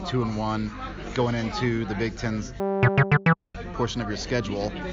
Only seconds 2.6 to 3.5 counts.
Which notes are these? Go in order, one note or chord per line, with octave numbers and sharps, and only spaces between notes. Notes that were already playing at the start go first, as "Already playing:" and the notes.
Already playing: G3
B2
C#3
D3
E3